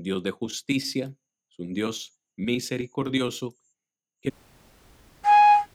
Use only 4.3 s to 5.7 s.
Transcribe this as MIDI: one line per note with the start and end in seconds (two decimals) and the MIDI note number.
5.25 5.54 80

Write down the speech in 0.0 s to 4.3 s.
Dios de justicia, es un Dios misericordioso que